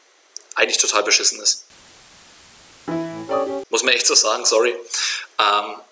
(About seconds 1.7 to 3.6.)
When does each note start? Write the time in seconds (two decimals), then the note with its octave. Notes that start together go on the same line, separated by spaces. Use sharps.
2.88 E3 E4
3.09 A2
3.29 C#4 G4 A4 C#5 D5 D#6
3.46 C#4 G4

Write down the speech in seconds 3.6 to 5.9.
Muss man echt so sagen, sorry. Ähm,